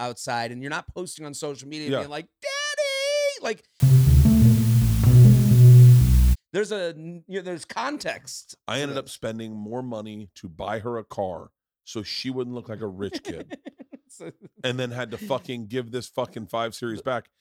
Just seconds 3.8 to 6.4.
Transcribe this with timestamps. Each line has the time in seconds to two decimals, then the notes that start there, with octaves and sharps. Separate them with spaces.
3.82 C3
4.06 D2
4.25 A3
4.41 A#2
4.81 A1
5.06 B2
5.25 G#3
5.51 B2
6.00 B1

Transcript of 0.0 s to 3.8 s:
outside, and you're not posting on social media Yeah. being like, "Daddy!" Like,